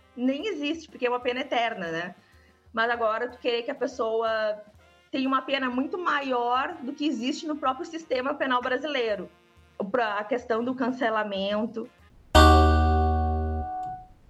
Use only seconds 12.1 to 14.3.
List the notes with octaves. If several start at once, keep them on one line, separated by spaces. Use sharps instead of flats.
D#2 D#4 F#4 G4 F#5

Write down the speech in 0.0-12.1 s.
nem existe, porque é uma pena eterna, né? Mas agora tu querer que a pessoa tenha uma pena muito maior do que existe no próprio sistema penal brasileiro. A questão do cancelamento